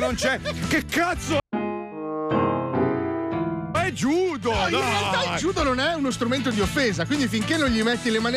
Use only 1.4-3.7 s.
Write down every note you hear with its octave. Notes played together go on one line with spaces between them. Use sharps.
G#3 F4
D#3
E2 C3 G#3 C5
F#2 B2 E4 G4 G#4
D2 G#2 E3 F4